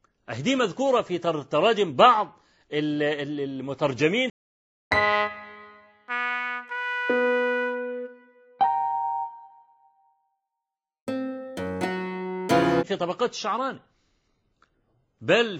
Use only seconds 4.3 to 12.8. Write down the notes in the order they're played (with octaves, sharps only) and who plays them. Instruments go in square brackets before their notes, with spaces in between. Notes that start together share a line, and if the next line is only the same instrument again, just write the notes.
[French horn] G#3 [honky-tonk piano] B6
[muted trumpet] B3
B4
[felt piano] B3
[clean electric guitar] G5 A#5
[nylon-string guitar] C4
F#2
F#3 F#4
E2 C#3 E3 F3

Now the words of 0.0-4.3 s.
دي مذكورة في تراجم بعض المترجمين